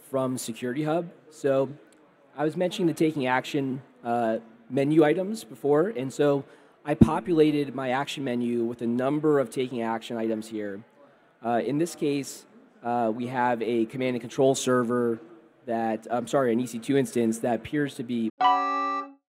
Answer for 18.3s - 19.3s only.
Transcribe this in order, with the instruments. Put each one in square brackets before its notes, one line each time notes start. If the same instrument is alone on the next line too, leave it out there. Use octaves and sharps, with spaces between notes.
[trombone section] C#4 [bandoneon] G4 E6 [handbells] F#5 B5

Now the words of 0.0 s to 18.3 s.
from Security Hub. So I was mentioning the taking action uh, menu items before, and so I populated my action menu with a number of taking action items here. Uh, in this case, uh, we have a command and control server that, I'm sorry, an EC2 instance that appears to be